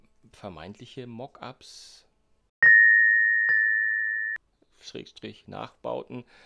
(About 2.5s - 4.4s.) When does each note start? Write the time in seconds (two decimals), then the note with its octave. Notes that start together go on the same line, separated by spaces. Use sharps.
2.63 A6 A#6
3.49 A6